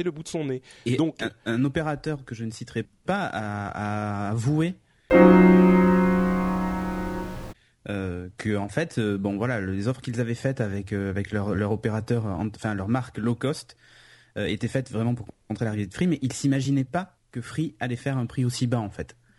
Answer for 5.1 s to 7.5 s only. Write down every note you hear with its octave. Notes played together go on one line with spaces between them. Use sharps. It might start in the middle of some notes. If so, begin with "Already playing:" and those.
F#3 C#4 D#4 F4 C5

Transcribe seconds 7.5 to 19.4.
euh, que en fait, euh, bon voilà, les offres qu'ils avaient faites avec euh, avec leur leur opérateur, en- enfin leur marque low cost, euh, étaient faites vraiment pour contrer l'arrivée de Free, mais ils s'imaginaient pas que Free allait faire un prix aussi bas en fait.